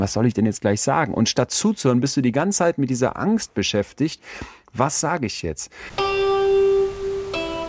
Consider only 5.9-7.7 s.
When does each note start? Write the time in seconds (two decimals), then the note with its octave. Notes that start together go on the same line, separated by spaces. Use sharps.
5.98 G4
7.34 E4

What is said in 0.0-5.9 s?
Was soll ich denn jetzt gleich sagen? Und statt zuzuhören, bist du die ganze Zeit mit dieser Angst beschäftigt. Was sage ich jetzt?